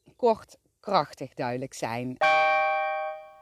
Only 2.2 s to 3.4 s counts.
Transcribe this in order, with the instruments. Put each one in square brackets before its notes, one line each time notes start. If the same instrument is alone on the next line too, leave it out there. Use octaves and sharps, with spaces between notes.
[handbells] D#5 G5 C#6 G6 D7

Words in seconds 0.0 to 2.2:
kort krachtig duidelijk zijn.